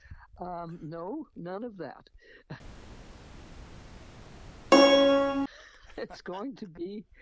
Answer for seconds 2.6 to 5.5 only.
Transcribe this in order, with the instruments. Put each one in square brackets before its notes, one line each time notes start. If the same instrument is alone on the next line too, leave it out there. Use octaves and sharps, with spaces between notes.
[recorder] C#4 [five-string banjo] C#5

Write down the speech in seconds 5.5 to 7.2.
it's going to be